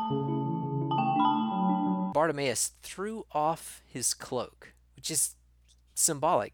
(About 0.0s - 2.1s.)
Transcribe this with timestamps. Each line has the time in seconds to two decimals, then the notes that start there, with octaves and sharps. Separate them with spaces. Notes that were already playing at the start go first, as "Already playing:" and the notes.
Already playing: A3 A5
0.10 C#3
0.28 E4
0.46 E3
0.63 C#3
0.81 E4
0.91 A5
0.98 A3 G5
1.16 D4 B5
1.25 A5
1.34 A3
1.52 F#3
1.69 D4
1.87 F#3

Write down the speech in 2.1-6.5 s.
Bartimaeus threw off his cloak, which is symbolic.